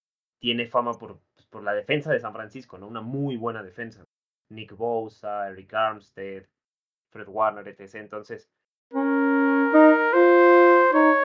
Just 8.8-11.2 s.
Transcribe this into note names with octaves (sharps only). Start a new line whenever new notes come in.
C#4 A#4
D#4
F4 C5
D#4 C#5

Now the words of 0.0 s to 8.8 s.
tiene fama por, pues, por la defensa de San Francisco, ¿no? Una muy buena defensa. Nick Bosa, Eric Armstead, Fred Warner, etc. Entonces,